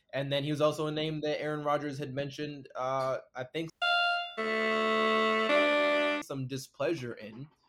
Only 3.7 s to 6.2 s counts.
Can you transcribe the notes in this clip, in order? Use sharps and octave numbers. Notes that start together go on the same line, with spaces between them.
F5
A3
D4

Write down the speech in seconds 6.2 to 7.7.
some displeasure in